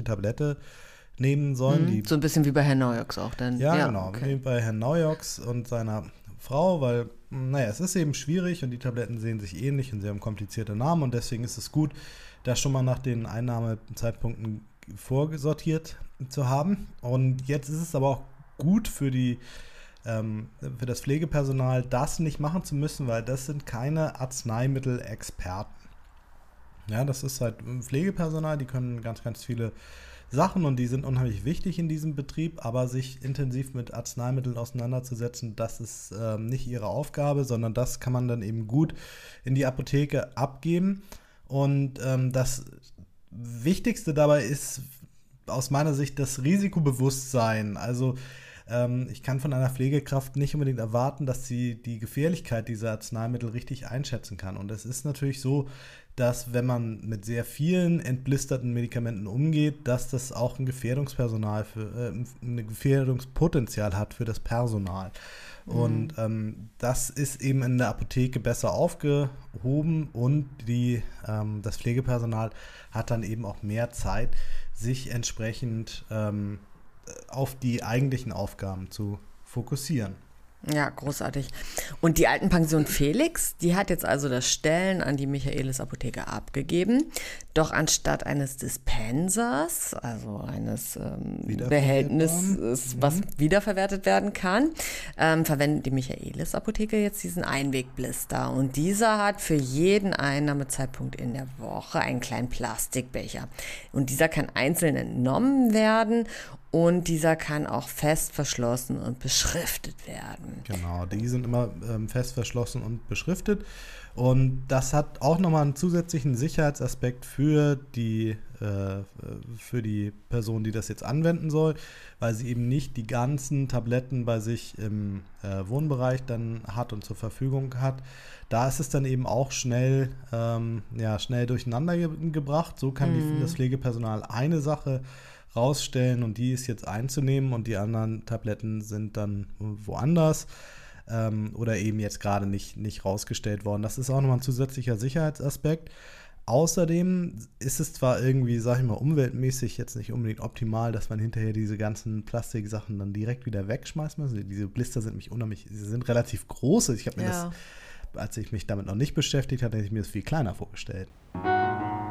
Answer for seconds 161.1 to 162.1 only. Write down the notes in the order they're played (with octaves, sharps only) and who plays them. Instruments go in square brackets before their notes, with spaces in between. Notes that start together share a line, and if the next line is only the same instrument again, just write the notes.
[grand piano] F#2
[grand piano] G#2 [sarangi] F#4
[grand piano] A#2
G#2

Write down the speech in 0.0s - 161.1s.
Tablette nehmen sollen. Mhm, so ein bisschen wie bei Herrn Neujoks auch dann. Ja, ja genau, okay. wie bei Herrn Neujoks und seiner Frau, weil, naja, es ist eben schwierig und die Tabletten sehen sich ähnlich und sie haben komplizierte Namen und deswegen ist es gut, da schon mal nach den Einnahmezeitpunkten vorgesortiert zu haben. Und jetzt ist es aber auch gut für die ähm, für das Pflegepersonal, das nicht machen zu müssen, weil das sind keine Arzneimittelexperten. Ja, das ist halt Pflegepersonal, die können ganz, ganz viele Sachen und die sind unheimlich wichtig in diesem Betrieb, aber sich intensiv mit Arzneimitteln auseinanderzusetzen, das ist ähm, nicht ihre Aufgabe, sondern das kann man dann eben gut in die Apotheke abgeben. Und ähm, das Wichtigste dabei ist aus meiner Sicht das Risikobewusstsein. Also ähm, ich kann von einer Pflegekraft nicht unbedingt erwarten, dass sie die Gefährlichkeit dieser Arzneimittel richtig einschätzen kann. Und es ist natürlich so, dass wenn man mit sehr vielen entblisterten Medikamenten umgeht, dass das auch ein Gefährdungspersonal für äh, ein Gefährdungspotenzial hat für das Personal. Mhm. Und ähm, das ist eben in der Apotheke besser aufgehoben und die, ähm, das Pflegepersonal hat dann eben auch mehr Zeit, sich entsprechend ähm, auf die eigentlichen Aufgaben zu fokussieren. Ja, großartig. Und die Altenpension Felix, die hat jetzt also das Stellen an die Michaelis Apotheke abgegeben. Doch anstatt eines Dispensers, also eines ähm, Behältnisses, mhm. was wiederverwertet werden kann, ähm, verwendet die Michaelis Apotheke jetzt diesen Einwegblister. Und dieser hat für jeden Einnahmezeitpunkt in der Woche einen kleinen Plastikbecher. Und dieser kann einzeln entnommen werden und dieser kann auch fest verschlossen und beschriftet werden. Genau, die sind immer ähm, fest verschlossen und beschriftet. Und das hat auch nochmal einen zusätzlichen Sicherheitsaspekt für die, äh, für die Person, die das jetzt anwenden soll, weil sie eben nicht die ganzen Tabletten bei sich im äh, Wohnbereich dann hat und zur Verfügung hat. Da ist es dann eben auch schnell, ähm, ja, schnell durcheinander ge gebracht. So kann mhm. die, das Pflegepersonal eine Sache rausstellen und die ist jetzt einzunehmen und die anderen Tabletten sind dann woanders ähm, oder eben jetzt gerade nicht, nicht rausgestellt worden. Das ist auch nochmal ein zusätzlicher Sicherheitsaspekt. Außerdem ist es zwar irgendwie, sag ich mal, umweltmäßig jetzt nicht unbedingt optimal, dass man hinterher diese ganzen Plastiksachen dann direkt wieder wegschmeißt. Diese Blister sind mich unheimlich, sie sind relativ groß. Ich habe mir ja. das als ich mich damit noch nicht beschäftigt hatte, hätte ich mir das viel kleiner vorgestellt,